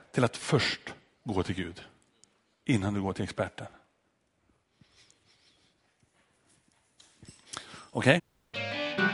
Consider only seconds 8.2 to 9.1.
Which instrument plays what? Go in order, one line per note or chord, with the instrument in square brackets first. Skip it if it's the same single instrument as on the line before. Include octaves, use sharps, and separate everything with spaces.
[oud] G#2 C#5 [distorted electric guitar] A#3
[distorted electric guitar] B3 G#4 [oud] D4
[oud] C3 F3 G#3 [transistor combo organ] G3 F#4 [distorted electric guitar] C4 A4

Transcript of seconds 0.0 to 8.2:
till att först gå till Gud innan du går till experten. Okej?